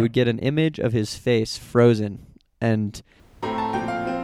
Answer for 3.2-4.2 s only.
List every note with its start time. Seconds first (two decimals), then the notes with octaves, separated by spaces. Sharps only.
3.42 A2 A3 C4 A#5
3.58 A5
3.73 A#2 F3 C4 G5
3.88 F5
4.05 F3 C4